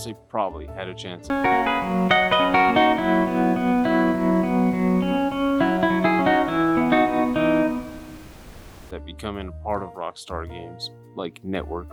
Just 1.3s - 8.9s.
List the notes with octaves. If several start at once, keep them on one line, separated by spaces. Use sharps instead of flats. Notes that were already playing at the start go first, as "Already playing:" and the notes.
Already playing: C#4
F#4 A#4
A#3
G#4 B4
F#3
F#3 D#5 F#5
B4 D#5
C#4
F#4 A#4
A#3
D#4 F#4
F#3 E4
B3
B3
F#3 E4
F#3
B3
F#3
C#4
C#4
F#3 E4
E4
F#3
E4 G#4
C#4
D#4 F#4
E3 E4
B3
D#4 F#4
B3
E3 D#4